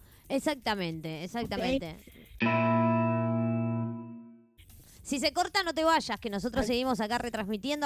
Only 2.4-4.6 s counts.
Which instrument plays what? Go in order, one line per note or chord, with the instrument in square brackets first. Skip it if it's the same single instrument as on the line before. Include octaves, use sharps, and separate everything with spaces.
[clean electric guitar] A#2 E4